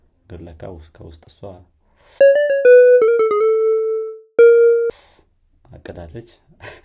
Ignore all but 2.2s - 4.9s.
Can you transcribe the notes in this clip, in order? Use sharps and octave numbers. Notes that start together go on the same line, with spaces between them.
C#5
D5
C#5
B4
A4
A#4
A4
G#4
A4
A#4